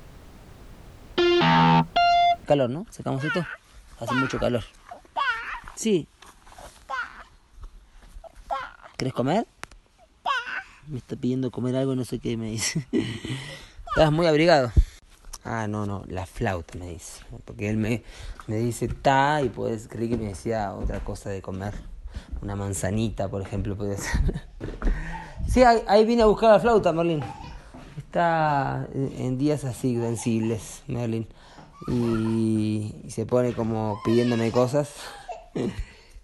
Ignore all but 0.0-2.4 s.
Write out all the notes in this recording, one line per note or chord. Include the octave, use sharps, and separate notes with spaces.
F4
E2
F5